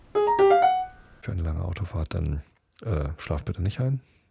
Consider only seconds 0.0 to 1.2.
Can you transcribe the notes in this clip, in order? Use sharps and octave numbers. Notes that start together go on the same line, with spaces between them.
G#4
A#5
G4
F5
F#5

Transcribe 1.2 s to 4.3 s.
für eine lange Autofahrt, dann äh, schlaft bitte nicht ein.